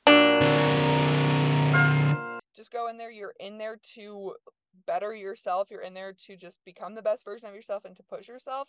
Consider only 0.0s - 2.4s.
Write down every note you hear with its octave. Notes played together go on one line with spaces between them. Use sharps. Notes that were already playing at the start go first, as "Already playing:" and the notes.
A#2 F#3 D4
D3 C4
C5 F5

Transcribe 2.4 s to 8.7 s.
just go in there. You're in there to better yourself. You're in there to just become the best version of yourself and to push yourself.